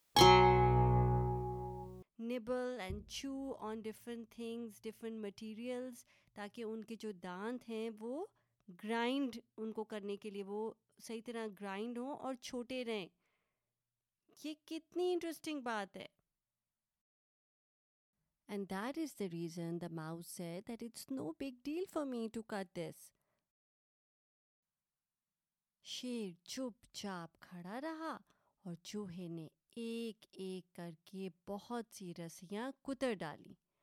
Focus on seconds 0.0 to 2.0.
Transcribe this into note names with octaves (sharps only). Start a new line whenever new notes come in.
B1 F#3 G#5 C6 C#6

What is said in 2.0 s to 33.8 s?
nibble and chew on different things different materials تاکہ ان کے جو دانت ہیں وہ گرائنڈ ان کو کرنے کے لیے وہ صحیح طرح گرائنڈ ہوں اور چھوٹے رہیں۔ یہ کتنی انٹرسٹنگ بات ہے۔ And that is the reason the mouse that it's no big deal for me to cut this شیر چپ چاپ کھڑا رہا اور چوہے نے ایک ایک کر کے بہت سی رسیاں کتر ڈالی